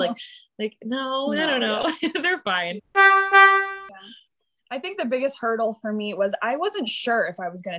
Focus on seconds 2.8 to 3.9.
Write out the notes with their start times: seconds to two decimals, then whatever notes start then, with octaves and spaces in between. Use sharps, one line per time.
2.96 G4
3.33 G4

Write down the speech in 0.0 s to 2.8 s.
Like, like, no, I don't know. They're fine.